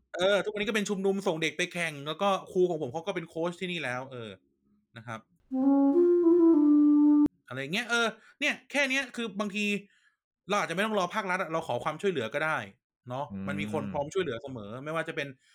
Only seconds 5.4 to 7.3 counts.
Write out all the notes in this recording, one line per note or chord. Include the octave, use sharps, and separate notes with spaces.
C4
C#4
F4
E4
F4
E4
D4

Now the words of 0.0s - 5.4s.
เออ ทุกวันนี้ก็เป็นชุมนุมส่งเด็กไปแข่ง แล้วก็ครูของผมเขาก็เป็นโค้ชที่นี่แล้ว เออนะครับ